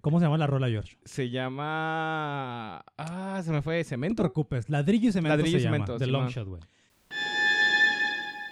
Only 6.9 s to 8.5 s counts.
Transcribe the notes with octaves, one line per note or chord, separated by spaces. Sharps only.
G#5 A6